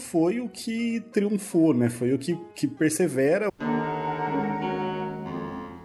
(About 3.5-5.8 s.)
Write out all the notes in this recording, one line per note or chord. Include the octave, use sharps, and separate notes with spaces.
D#2 D3 A#4 F#5 A#5
G#3 C#4
F#3
F2